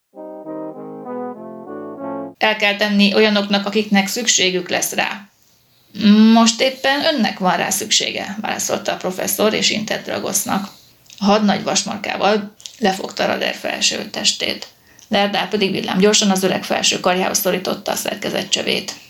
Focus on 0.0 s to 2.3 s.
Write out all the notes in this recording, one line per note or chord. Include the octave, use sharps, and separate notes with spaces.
G3 C4 D#4
D#3 G3 C4 D#4
D#3 G#3 C4
B2 G#3 B3
C3 F3 A3
A2 E3 A3 D4 F#4
A2 F3 A3 C#4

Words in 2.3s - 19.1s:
El kell tenni olyanoknak, akiknek szükségük lesz rá. Most éppen önnek van rá szüksége, válaszolta a professzor, és intett Dragosznak. A hadnagy vasmarkával lefogta Rader felső testét. Lerdál pedig villám gyorsan az öreg felső karjához szorította a szerkezet csövét.